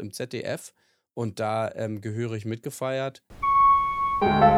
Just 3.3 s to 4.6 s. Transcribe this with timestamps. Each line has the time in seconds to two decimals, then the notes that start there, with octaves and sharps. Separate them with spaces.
3.43 C#6
4.21 D2 G#3 G5
4.41 A4 F5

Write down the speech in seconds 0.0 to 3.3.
im ZDF und da ähm, gehörig mitgefeiert,